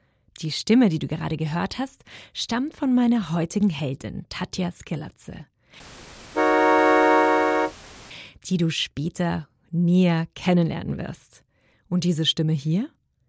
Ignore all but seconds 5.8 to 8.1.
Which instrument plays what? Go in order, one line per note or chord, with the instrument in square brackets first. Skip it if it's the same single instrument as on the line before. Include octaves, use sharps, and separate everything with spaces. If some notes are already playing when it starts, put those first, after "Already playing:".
[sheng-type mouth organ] D#4 F#4 A#4 C#5